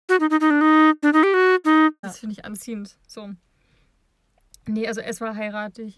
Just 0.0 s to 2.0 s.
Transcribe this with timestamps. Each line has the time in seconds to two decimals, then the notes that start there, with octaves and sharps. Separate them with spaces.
0.09 F#4
0.20 D#4
0.30 D#4
0.41 D#4
0.50 D4
0.61 D#4
1.03 D4
1.13 D#4
1.23 G4
1.34 F#4
1.65 D#4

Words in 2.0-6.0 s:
das finde ich anziehend. So. Nee, also Ezra heirate ich.